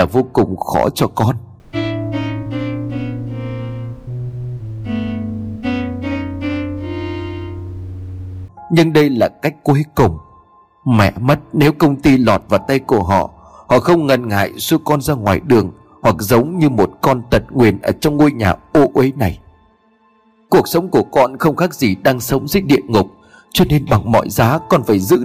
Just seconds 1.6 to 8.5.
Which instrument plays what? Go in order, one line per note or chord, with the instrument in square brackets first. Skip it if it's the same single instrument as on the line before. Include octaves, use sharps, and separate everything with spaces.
[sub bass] A2 [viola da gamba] D4 E4
[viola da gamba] C#4 D#4
[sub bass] A2
[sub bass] A#2 [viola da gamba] C4 D4
[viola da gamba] B3 C#4
A#3 C4
[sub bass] B2
B2
A2
[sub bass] G2 [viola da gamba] A3 B3
[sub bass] F#2 [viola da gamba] B3 C#4
[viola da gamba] C#4 D#4
C4 D4
D#4 F4